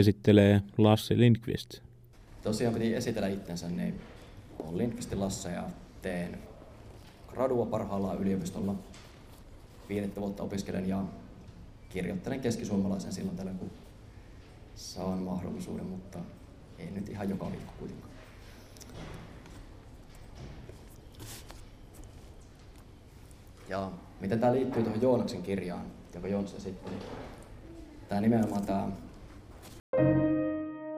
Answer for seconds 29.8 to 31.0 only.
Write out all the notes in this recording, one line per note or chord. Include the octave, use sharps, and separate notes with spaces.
C5
F#1 D#4 D#5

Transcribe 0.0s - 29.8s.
esittelee Lassi Lindqvist. Tosiaan piti esitellä itsensä, niin olen Lindqvistin Lasse ja teen gradua parhaillaan yliopistolla. Viidettä vuotta opiskelen ja kirjoittelen keskisuomalaisen silloin tällä, kun saan mahdollisuuden, mutta ei nyt ihan joka viikko kuitenkaan. Ja miten tämä liittyy tuohon Joonaksen kirjaan, joka Joonas esitteli. Tämä nimenomaan tämä